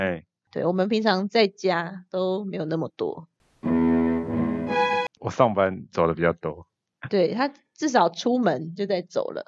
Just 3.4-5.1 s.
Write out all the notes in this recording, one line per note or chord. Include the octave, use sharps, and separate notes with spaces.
E2
E2 G#2
B4 G#5